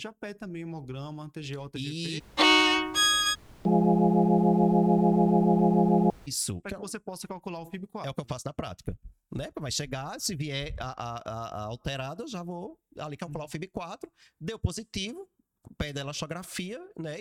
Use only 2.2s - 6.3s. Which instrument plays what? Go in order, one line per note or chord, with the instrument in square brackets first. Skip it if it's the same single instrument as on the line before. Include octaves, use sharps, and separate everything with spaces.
[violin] D#4 F#4
D#6 G#6
[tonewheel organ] F3 G#3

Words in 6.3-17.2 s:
Isso. Para que você possa calcular o FIB4. É o que eu faço na prática. Né? Vai chegar, se vier a, a, a, a alterada, eu já vou ali calcular o FIB4. Deu positivo, pede a elastografia, né?